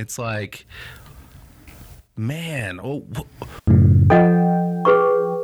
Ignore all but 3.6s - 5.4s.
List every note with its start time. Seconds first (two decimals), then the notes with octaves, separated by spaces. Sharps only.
3.67 F#2 A2 C#3
4.10 F3 A4 D#5 F#5 G5
4.85 G#4 B4 C#6